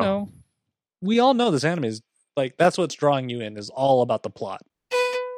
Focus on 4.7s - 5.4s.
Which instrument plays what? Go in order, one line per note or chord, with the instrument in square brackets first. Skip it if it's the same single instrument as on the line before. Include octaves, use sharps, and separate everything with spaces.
[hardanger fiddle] B4